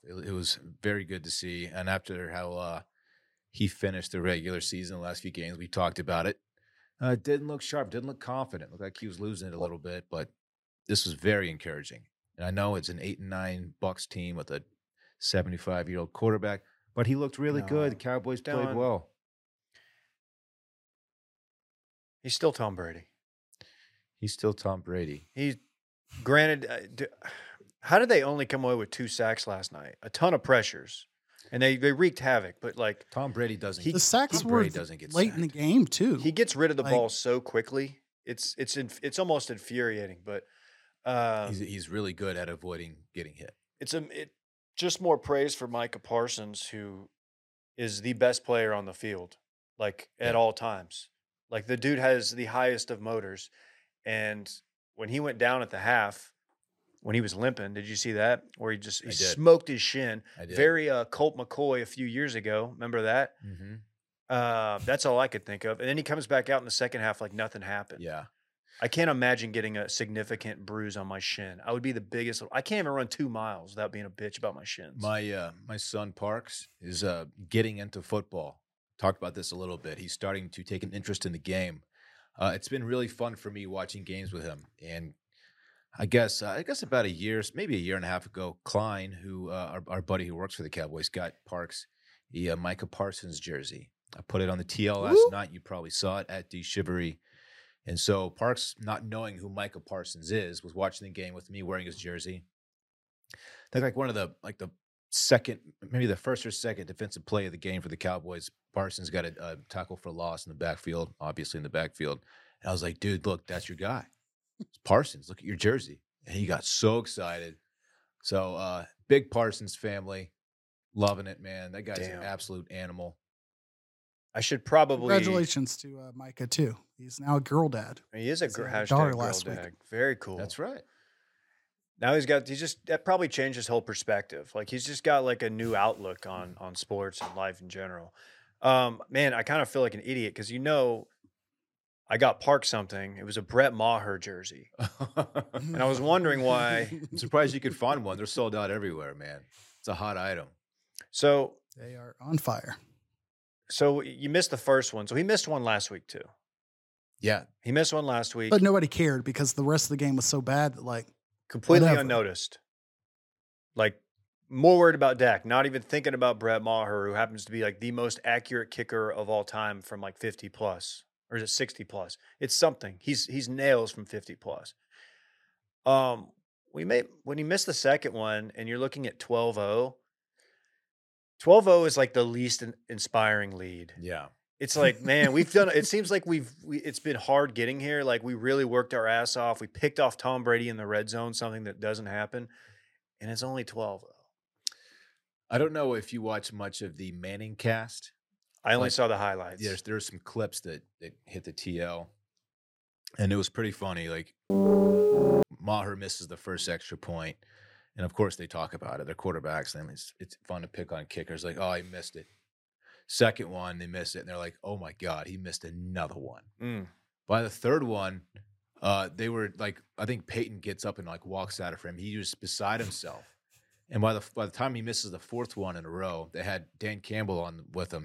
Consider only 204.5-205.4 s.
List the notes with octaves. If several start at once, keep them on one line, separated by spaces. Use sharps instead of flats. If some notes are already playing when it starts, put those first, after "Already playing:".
Already playing: G2 G3
G#4
F2 C#3 G3